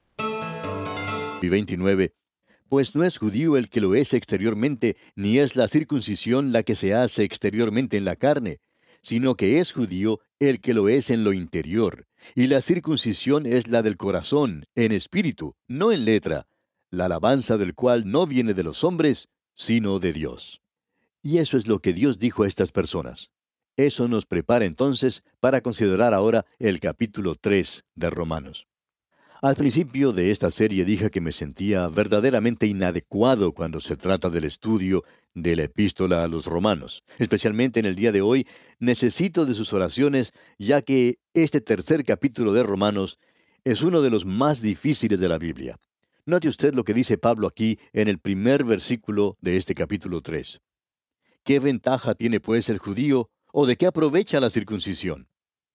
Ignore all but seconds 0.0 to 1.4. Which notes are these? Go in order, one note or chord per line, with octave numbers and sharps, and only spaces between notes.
A3 E5
E3
G2
G2 F#5
F5
A3 E5
F5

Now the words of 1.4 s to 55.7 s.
y 29, Pues no es judío el que lo es exteriormente, ni es la circuncisión la que se hace exteriormente en la carne, sino que es judío el que lo es en lo interior, y la circuncisión es la del corazón, en espíritu, no en letra, la alabanza del cual no viene de los hombres, sino de Dios. Y eso es lo que Dios dijo a estas personas. Eso nos prepara entonces para considerar ahora el capítulo 3 de Romanos. Al principio de esta serie dije que me sentía verdaderamente inadecuado cuando se trata del estudio de la epístola a los romanos. Especialmente en el día de hoy, necesito de sus oraciones, ya que este tercer capítulo de Romanos es uno de los más difíciles de la Biblia. Note usted lo que dice Pablo aquí en el primer versículo de este capítulo 3. ¿Qué ventaja tiene pues el judío ¿O de qué aprovecha la circuncisión?